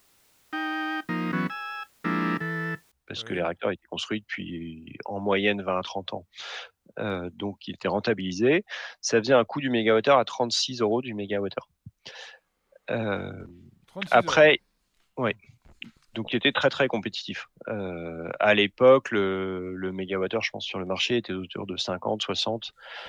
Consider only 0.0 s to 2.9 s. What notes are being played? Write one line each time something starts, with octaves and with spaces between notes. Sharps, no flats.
D#4 G5
F3 A#3 D#4
E3 F#3 B3 C#4
G#5 E6
F3 G#3 A#3 D4 E4
E3 A4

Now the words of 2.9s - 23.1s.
parce que les réacteurs étaient construits depuis en moyenne 20 à 30 ans. Euh, donc il était rentabilisé. Ça faisait un coût du mégawattheure à 36 euros du mégawattheure. Euh, après, oui. Donc il était très très compétitif. Euh, à l'époque, le, le mégawattheure, je pense, sur le marché était autour de 50, 60